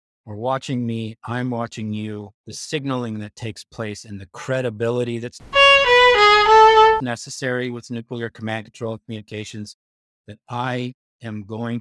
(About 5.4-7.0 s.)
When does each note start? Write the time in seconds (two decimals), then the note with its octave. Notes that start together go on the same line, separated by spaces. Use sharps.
5.55 C#5
5.86 B4
6.16 G#4
6.48 A4